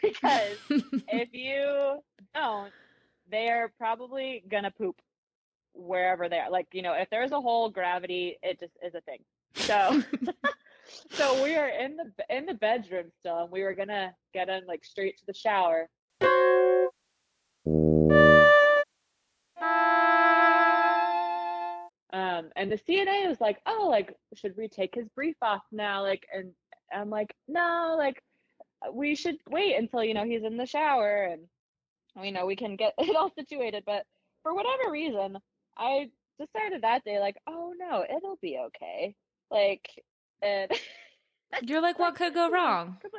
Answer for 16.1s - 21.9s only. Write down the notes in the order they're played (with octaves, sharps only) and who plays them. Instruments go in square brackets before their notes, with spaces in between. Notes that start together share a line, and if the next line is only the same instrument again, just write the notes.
[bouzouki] F#4 C5 C#5
[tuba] D#2
[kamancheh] D5
[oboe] E4 [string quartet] F4 A5